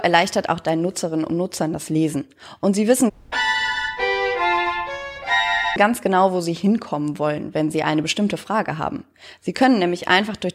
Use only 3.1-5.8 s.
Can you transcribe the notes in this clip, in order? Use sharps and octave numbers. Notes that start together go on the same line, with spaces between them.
A5 B5 F#6 A6
G4 B4
F4 A5
C#5
F5 G5 A5 B5 A#6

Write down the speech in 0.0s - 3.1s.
erleichtert auch deinen Nutzerinnen und Nutzern das Lesen. Und sie wissen